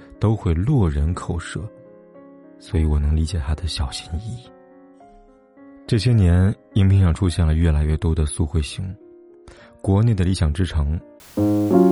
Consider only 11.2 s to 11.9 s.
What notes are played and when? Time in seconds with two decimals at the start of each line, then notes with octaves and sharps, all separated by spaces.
11.37 G#2
11.71 F#3 C#4 F4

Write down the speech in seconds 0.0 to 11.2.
都会落人口舌，所以我能理解他的小心翼翼。这些年，荧屏上出现了越来越多的苏慧行，国内的理想之城，